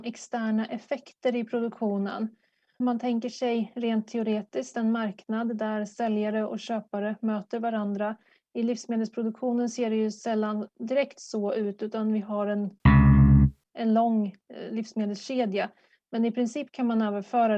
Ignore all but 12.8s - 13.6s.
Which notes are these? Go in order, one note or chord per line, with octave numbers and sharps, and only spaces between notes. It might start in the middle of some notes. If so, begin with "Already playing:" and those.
C#2 C3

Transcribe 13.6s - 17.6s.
en lång eh, livsmedelskedja. Men i princip kan man överföra